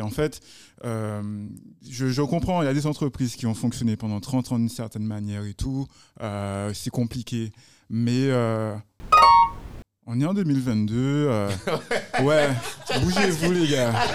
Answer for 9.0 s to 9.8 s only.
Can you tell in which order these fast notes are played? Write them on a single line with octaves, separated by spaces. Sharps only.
D#6 A#5 C#6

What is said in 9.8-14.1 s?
on est en 2022. euh, ouais, bougez-vous, les gars.